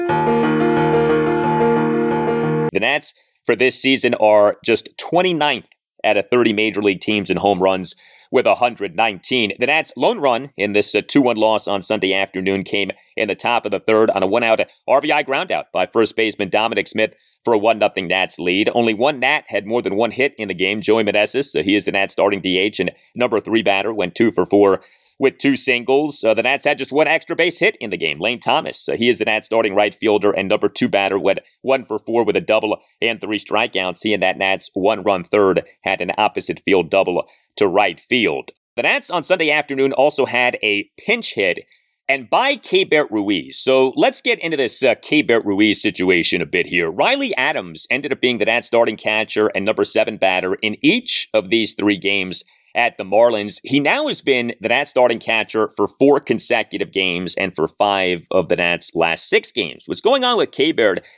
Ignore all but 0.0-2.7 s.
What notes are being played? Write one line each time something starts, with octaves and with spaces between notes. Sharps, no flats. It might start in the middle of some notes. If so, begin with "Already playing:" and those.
Already playing: F4
D#2
A#3
D#3
F4
D#2
A#3
D#3
F4
D#2
A#3
D#3
F4
D#2
A#3
D#3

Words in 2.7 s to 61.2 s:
The Nats for this season are just 29th out of 30 major league teams in home runs with 119. The Nats' lone run in this uh, 2 1 loss on Sunday afternoon came in the top of the third on a one out RBI groundout by first baseman Dominic Smith for a 1 0 Nats lead. Only one Nat had more than one hit in the game, Joey Meneses. So he is the Nats starting DH and number three batter, went two for four with two singles. Uh, the Nats had just one extra base hit in the game. Lane Thomas, uh, he is the Nats starting right fielder and number two batter, went one for four with a double and three strikeouts. And that Nats one run third had an opposite field double to right field. The Nats on Sunday afternoon also had a pinch hit and by Keibert Ruiz. So let's get into this uh, Keibert Ruiz situation a bit here. Riley Adams ended up being the Nats starting catcher and number seven batter in each of these three games at the Marlins. He now has been the Nats starting catcher for four consecutive games and for five of the Nats' last six games. What's going on with Keibert